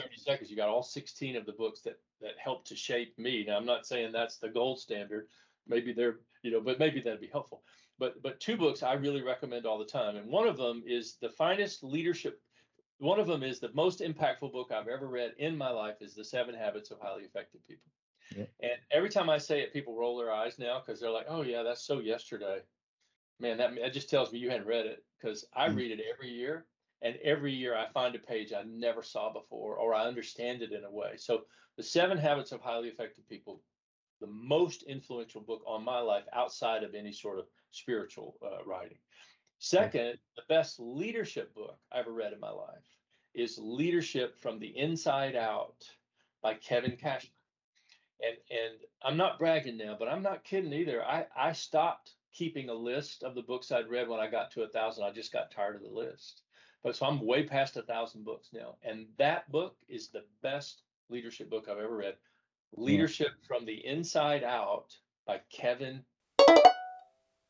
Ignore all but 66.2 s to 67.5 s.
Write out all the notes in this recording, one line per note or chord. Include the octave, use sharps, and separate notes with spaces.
C#5
E4
D5
F#5